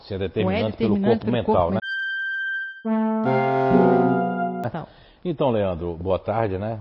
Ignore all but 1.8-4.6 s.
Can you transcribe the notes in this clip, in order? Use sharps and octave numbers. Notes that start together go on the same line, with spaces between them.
G6
A3
C3 F5
F#3 B3 G#4